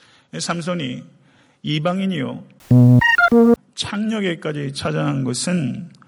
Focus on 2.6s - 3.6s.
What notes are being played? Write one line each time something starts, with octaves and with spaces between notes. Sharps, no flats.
B2
A#5
F5
A#3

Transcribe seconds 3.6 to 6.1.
창녀에까지 찾아간 것은